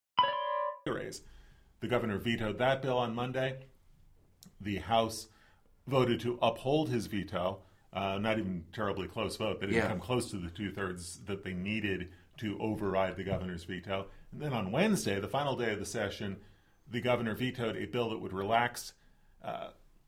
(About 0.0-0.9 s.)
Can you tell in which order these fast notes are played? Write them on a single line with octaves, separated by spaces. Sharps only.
B5 C#5 D5 C6